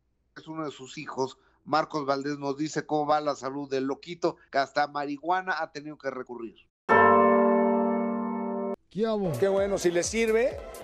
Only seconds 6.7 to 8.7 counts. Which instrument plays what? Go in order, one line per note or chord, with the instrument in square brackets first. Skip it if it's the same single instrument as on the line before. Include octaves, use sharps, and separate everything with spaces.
[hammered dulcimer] G2 A#3 A4 C5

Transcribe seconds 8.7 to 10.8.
¿Qué? Qué bueno, si le sirve,